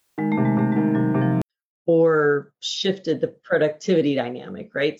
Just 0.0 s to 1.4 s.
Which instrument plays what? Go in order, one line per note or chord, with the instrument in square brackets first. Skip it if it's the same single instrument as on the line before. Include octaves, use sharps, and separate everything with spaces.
[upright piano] D#3 [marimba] G#3
[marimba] A3
[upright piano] C3
[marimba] G#3
[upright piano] C3 [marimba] A3
[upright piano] D#3 [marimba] G#3
[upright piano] C3 [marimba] F#3
[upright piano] C3
[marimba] F3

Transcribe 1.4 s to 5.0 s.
or shifted the productivity dynamic, right?